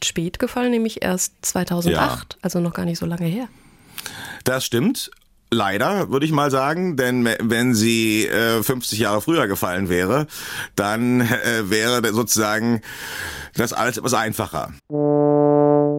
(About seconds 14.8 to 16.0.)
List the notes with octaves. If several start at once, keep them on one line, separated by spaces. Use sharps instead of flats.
D3